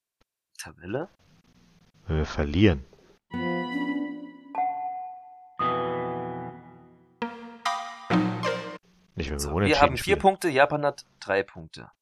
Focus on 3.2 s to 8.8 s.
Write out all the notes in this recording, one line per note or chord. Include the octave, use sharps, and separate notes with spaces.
F3 B3 B5
C#4 D4
F#5 A5
F2 B2 E3 D#6
A#3
F5 G5 B5 D6 D#6 A#6
A#2 F3 F#3 C4 D#4
A#4 C5 D5 C6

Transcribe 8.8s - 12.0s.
Nicht, wenn wir So, unentschieden wir haben vier spielen. Punkte, Japan hat drei Punkte.